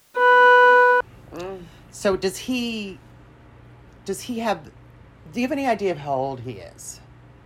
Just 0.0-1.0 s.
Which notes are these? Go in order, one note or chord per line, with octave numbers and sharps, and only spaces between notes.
B4